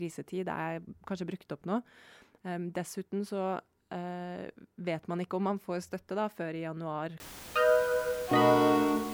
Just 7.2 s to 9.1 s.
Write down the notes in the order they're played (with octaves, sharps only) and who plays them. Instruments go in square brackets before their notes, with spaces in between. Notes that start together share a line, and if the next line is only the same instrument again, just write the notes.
[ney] B4 [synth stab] D#5 F6 G6
[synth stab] B2 D#5 B5 [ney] A3 [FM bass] D4 [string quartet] F#4 A#4